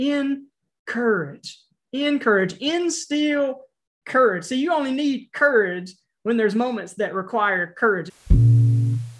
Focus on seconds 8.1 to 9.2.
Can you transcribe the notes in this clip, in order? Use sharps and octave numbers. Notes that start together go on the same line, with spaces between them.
A#2 C#3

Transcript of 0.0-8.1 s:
Encourage, encourage, instill courage. See, you only need courage when there's moments that require courage.